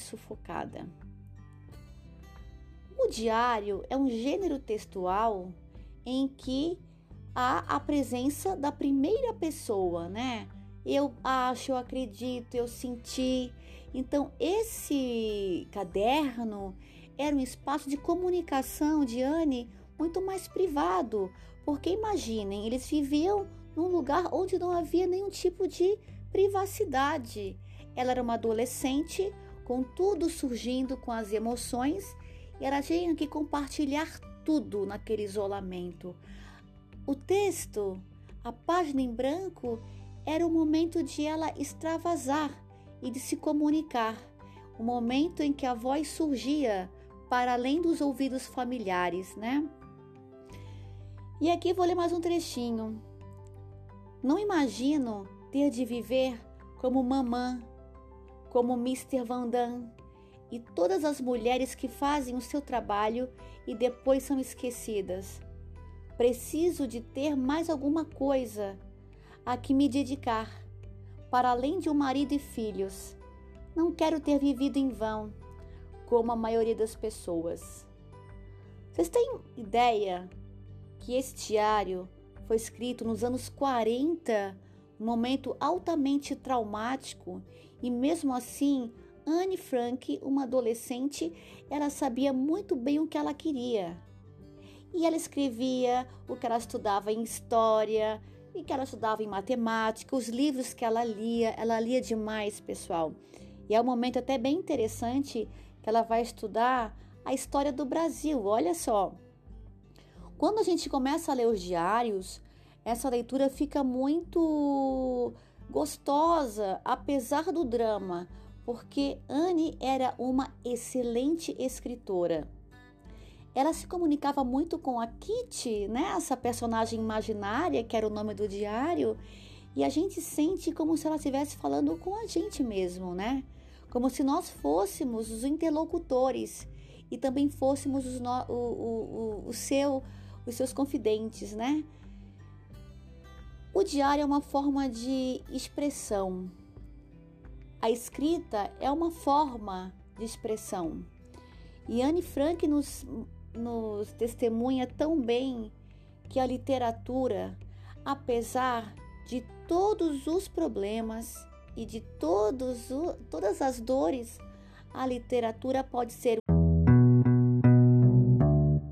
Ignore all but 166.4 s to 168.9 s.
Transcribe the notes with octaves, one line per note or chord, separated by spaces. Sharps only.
E2
B2
B2
B2
C2
D2